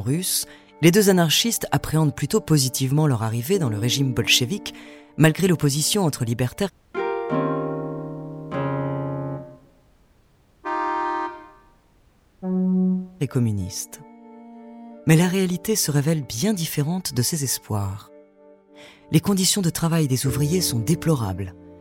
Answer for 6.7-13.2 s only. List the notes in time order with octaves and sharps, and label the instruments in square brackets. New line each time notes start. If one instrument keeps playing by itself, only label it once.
[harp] F4 G4 A#4
D#3 C4 C#4
F2 C#3
[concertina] D#4 F4 G4
[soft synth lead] F#3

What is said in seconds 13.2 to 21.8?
et communistes. Mais la réalité se révèle bien différente de ses espoirs. les conditions de travail des ouvriers sont déplorables.